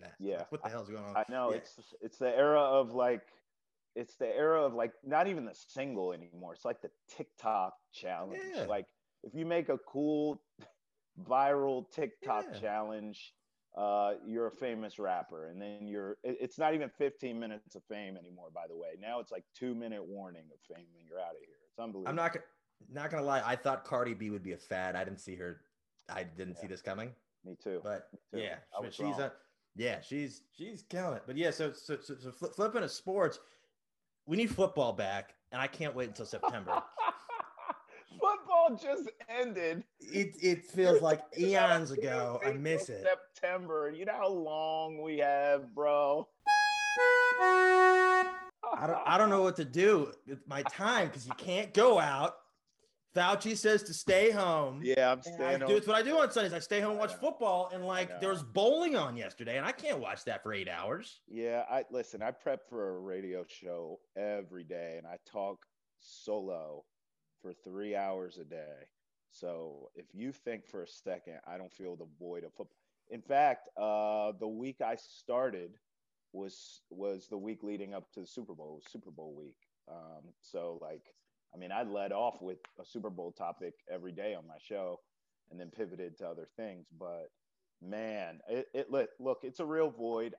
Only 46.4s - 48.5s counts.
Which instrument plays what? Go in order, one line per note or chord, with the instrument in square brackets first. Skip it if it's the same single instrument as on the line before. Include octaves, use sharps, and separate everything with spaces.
[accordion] G#5
B4
F#4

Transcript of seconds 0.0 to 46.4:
that. Yeah. Like, what the hell's going on? I know yeah. it's it's the era of like it's the era of like not even the single anymore. It's like the TikTok challenge. Yeah. Like if you make a cool viral TikTok yeah. challenge, uh, you're a famous rapper, and then you're. It's not even 15 minutes of fame anymore. By the way, now it's like two minute warning of fame, and you're out of here. It's unbelievable. I'm not not gonna lie. I thought Cardi B would be a fad. I didn't see her I didn't yeah. see this coming. Me too. But Me too. yeah, she's wrong. a yeah, she's she's killing it. But yeah, so so so, so flipping to sports, we need football back, and I can't wait until September. football just ended. It it feels like eons ago. I miss it. September. You know how long we have, bro.